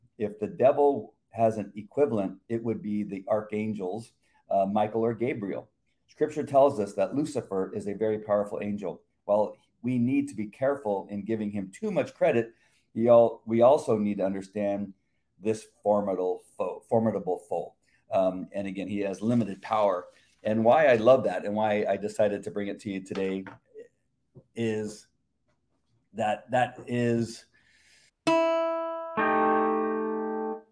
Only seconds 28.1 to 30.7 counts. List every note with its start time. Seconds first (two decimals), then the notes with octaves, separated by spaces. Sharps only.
28.27 E4
29.17 A3 D#4 G4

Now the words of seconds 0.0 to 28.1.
If the devil has an equivalent, it would be the archangels, uh, Michael or Gabriel. Scripture tells us that Lucifer is a very powerful angel. While we need to be careful in giving him too much credit, we, also need to understand this formidable foe. Formidable foe. Um, and again, he has limited power. And why I love that and why I decided to bring it to you today is that that is